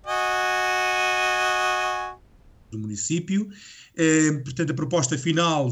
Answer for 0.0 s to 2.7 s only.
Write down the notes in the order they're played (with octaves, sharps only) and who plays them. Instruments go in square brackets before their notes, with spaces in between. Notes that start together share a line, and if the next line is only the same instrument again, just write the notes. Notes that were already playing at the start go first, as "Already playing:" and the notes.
[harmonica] F#4 D#5 G#5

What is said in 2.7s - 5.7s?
do município. Uh, portanto, a proposta final